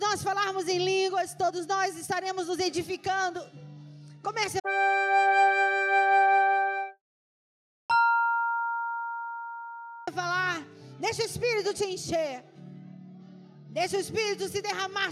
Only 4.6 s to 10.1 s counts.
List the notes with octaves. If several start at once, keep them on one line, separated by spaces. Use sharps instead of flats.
G4 D5 G5
A#5 F6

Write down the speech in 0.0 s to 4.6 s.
nós falarmos em línguas, todos nós estaremos nos edificando. Comece